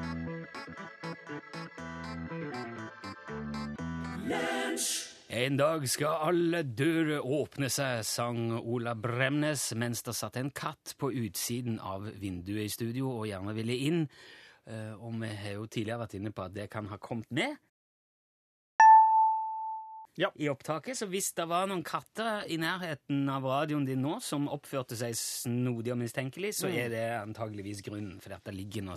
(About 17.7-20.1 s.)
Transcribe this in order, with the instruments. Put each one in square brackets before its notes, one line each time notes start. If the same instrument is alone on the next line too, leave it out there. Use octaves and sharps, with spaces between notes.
[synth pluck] A5